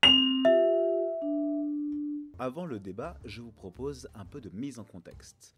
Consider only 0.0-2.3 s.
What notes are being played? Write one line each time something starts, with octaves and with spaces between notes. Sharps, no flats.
C4 F7
F4 G4 E5
D4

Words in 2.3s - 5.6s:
Avant le débat, je vous propose un peu de mise en contexte.